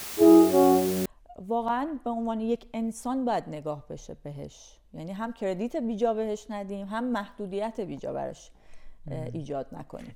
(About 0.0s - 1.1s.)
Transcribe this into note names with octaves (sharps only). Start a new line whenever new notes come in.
F#2 F#3 E4 G#4
C#4 F#4